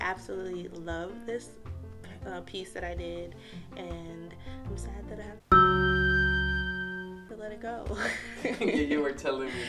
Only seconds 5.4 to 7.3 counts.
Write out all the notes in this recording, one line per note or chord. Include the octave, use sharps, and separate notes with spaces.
C#2 F#3 E6 G6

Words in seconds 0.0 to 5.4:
absolutely love this uh, piece that I did, and I'm sad that I have